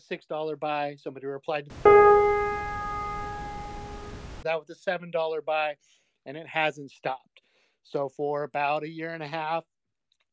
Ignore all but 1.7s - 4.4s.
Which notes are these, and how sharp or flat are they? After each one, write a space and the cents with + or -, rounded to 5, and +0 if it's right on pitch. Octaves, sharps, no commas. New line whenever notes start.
G#4 -15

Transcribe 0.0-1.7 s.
six dollar buy. Somebody replied to